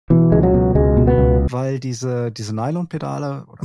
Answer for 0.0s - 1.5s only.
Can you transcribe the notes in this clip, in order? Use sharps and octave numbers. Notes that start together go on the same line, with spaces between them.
B2 E3
C#2 G#3
F#3
B2
C#2 G#3
B2
B3
C#2